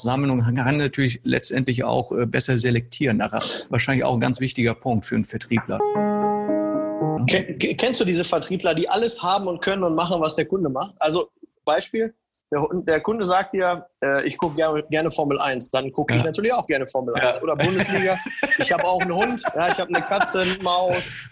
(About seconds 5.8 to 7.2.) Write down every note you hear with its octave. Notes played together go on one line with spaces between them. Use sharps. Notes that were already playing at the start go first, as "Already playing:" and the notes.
Already playing: G#4
G#3
G#4
D#4
D#4
D#3